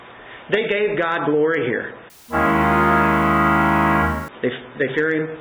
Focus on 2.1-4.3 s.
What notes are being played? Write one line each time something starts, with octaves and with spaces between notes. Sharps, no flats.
D#2 D#3 G#3 C#4 E4
F4
E4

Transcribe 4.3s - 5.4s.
They, they fear Him.